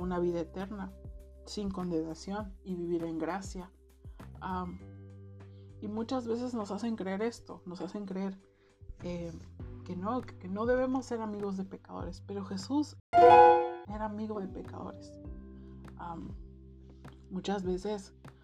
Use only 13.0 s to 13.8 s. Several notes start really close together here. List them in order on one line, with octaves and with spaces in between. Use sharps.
F5 F4 B4 F#5 G#5